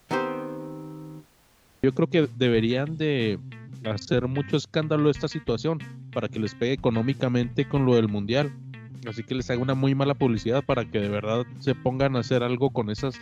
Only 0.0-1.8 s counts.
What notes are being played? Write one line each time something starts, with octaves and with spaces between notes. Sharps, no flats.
D#3 B3 C4 G4 C5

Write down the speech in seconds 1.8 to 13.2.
yo creo que deberían de hacer mucho escándalo esta situación para que les pegue económicamente con lo del mundial. Así que les haga una muy mala publicidad para que de verdad se pongan a hacer algo con esas